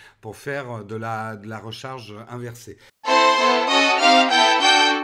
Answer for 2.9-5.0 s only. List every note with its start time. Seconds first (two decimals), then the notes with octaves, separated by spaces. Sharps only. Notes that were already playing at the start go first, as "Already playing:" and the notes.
3.06 C4 E4 A4 C5 C6
3.37 B3 E4 A4
3.68 C#4 F#4 A4 D#5 D#6
3.99 C4 D#4 G4 F5 F6
4.30 B3 E4 A4 G5 G6
4.61 D4 F#4 A4 G5 G6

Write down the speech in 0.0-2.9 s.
pour faire de la, de la recharge inversée.